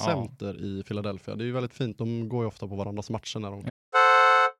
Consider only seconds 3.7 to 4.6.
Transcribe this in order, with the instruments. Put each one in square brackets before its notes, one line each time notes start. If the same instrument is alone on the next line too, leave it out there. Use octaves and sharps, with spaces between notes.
[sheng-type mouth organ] A4 C5 F#5